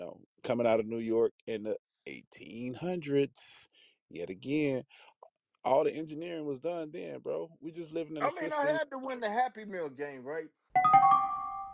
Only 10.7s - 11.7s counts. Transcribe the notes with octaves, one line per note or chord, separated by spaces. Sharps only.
F#5
D#6
G5
C#6
D6